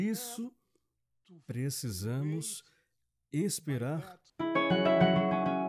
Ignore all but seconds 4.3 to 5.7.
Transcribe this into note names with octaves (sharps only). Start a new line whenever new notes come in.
E4
C#4 C#5
F#3 F#5
E4 E5
F#3 F#5
F#3
C#4
C#4